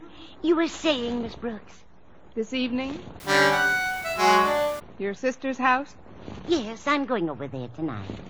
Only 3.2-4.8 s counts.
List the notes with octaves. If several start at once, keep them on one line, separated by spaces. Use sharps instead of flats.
D3 G3 C#4
F#5
E5
F#3 G#3 F#4
D4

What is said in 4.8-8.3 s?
Your sister's house? Yes, I'm going over there tonight.